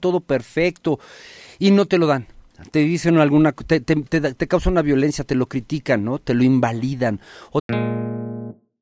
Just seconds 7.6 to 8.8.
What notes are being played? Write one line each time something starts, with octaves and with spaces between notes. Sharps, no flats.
A#2 G#3